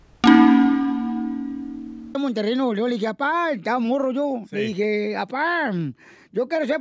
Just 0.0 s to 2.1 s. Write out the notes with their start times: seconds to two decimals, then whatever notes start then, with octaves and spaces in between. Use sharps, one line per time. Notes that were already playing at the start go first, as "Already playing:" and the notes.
0.24 A#3 C#4 D#4